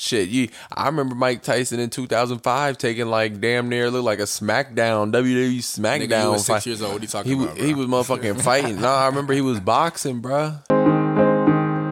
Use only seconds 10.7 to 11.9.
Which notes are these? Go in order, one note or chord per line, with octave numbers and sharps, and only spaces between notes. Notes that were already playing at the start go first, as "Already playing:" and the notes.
Already playing: D#3 G#3 C4
D#3
G#3 C4
D#3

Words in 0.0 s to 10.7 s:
Shit, you. I remember Mike Tyson in 2005 taking like damn near look like a SmackDown WWE? Nigga, SmackDown. you was fight. six years old. What are you talking He about? bro? he was motherfucking fighting. No, I remember he was boxing, bruh.